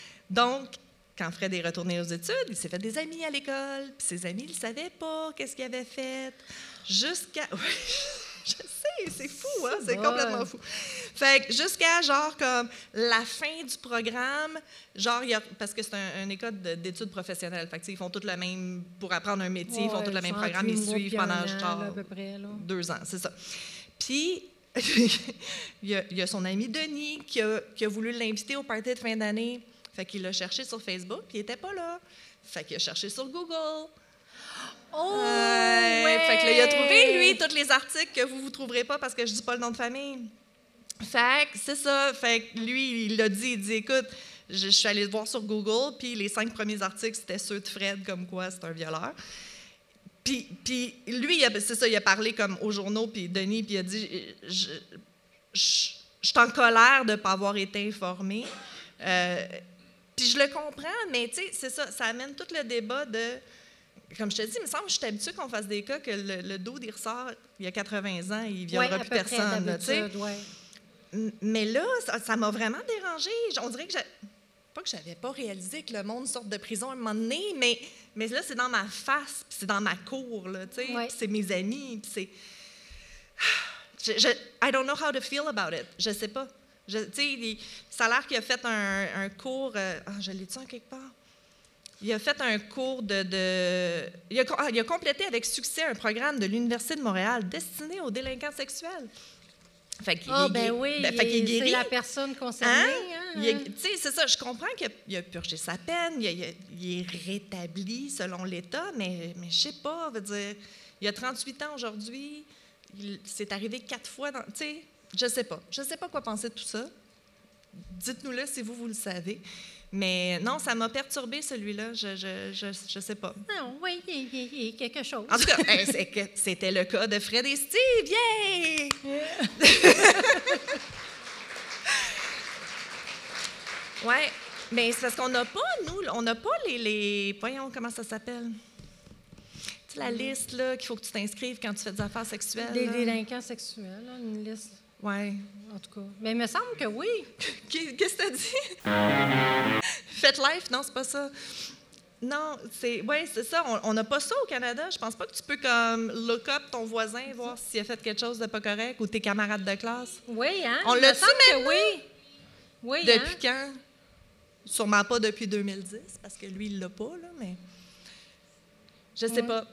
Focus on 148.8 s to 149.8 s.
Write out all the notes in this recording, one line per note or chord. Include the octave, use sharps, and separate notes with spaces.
G#2
C#3
C3
A2